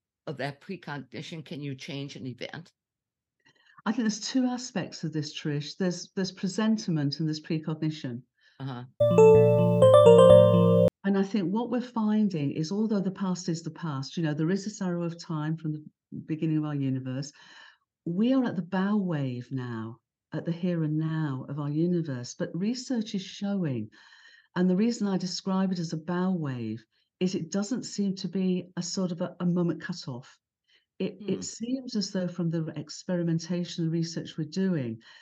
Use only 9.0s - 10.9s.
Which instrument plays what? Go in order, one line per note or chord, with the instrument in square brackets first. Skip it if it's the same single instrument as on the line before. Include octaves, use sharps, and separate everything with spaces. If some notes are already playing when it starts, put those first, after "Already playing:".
Already playing: [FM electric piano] A#2 D5
F3
A4
A#2
F3
A2 C5
D5
F3 A#4
C5
A2 D5
F3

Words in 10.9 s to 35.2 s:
And I think what we're finding is, although the past is the past, you know, there is this arrow of time from the beginning of our universe. We are at the bow wave now, at the here and now of our universe. But research is showing, and the reason I describe it as a bow wave is it doesn't seem to be a sort of a, a moment cut off. It, mm. it seems as though from the experimentation and research we're doing